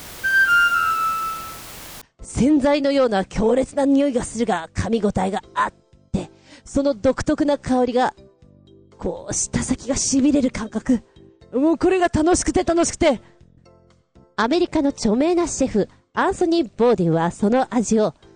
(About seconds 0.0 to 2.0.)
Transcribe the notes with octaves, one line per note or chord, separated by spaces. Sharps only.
G6
F6
F6
E6